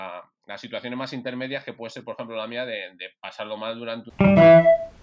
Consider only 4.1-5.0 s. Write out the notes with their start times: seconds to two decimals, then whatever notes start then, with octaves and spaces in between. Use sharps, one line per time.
4.21 G3
4.36 E3 E5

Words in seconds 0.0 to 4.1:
las situaciones más intermedias que puede ser, por ejemplo, la mía de, pasarlo mal durante